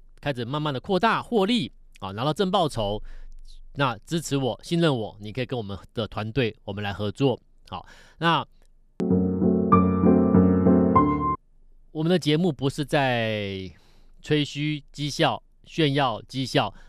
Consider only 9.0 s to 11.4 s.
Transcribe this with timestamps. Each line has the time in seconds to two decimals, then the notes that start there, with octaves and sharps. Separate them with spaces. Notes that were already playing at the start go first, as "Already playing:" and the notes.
Already playing: F#3 A3 C4
9.10 F#2
9.41 F#3 A3 C4
9.72 F#2 D6
10.03 F#3 A3 C4
10.34 F#2
10.65 F#3 A3 C4
10.96 D2 C6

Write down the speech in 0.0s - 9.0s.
开始慢慢的扩大获利啊，拿到正报酬，那支持我信任我，你可以跟我们的团队我们来合作，好，那